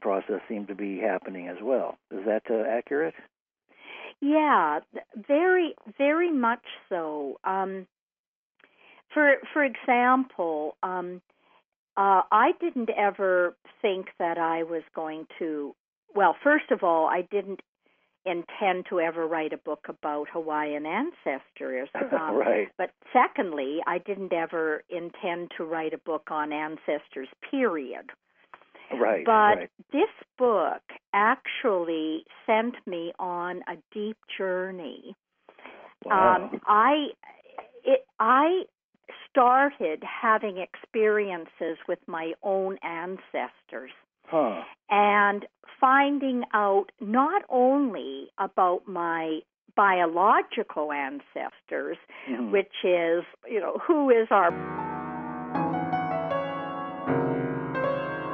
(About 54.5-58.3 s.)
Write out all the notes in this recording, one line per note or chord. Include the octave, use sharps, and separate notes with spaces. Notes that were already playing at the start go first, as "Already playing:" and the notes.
Already playing: E2 D#3 F#3
A5
G#1 F#2 E3 G#5
F#5
F#5
E5
C#5
C#2 C3 D#3 F#3
C5
C#5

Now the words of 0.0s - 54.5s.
process seemed to be happening as well. Is that uh, accurate? Yeah, very, very much so. Um, for for example, um, uh, I didn't ever think that I was going to. Well, first of all, I didn't intend to ever write a book about Hawaiian ancestors. Um, right. But secondly, I didn't ever intend to write a book on ancestors, period. Right. But right. this book actually sent me on a deep journey. Wow. Um, I it I started having experiences with my own ancestors. Huh. And finding out not only about my biological ancestors, mm-hmm. which is, you know, who is our